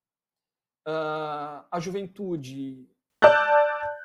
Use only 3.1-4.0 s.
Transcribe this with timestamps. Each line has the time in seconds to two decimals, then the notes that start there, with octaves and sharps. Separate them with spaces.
3.22 D5 A5 E6 F#6 G6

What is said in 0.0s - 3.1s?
uh, a juventude